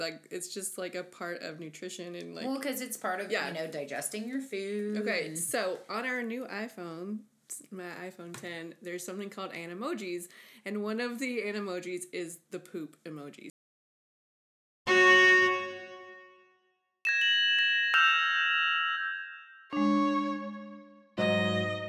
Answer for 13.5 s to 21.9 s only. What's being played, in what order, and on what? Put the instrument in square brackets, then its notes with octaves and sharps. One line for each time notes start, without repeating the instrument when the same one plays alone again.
[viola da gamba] F#4 C#5
[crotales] G#6 A#6 E7
F#7
A#6
E6 F6 G6 G#6 E7 F7
[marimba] G#3 D4 [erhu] C#5
[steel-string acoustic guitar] G#2 F#3 [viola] D#5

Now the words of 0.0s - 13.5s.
Like it's just like a part of nutrition and like Well, because it's part of Yeah. you know digesting your food. Okay, so on our new iPhone, my iPhone 10, there's something called animojis, and one of the animojis is the poop emoji.